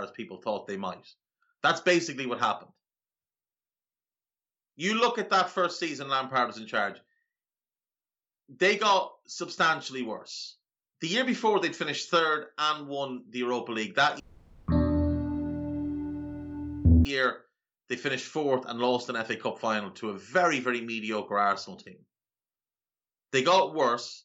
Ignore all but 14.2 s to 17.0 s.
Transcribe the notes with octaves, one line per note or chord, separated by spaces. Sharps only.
E2 B2 D4
E2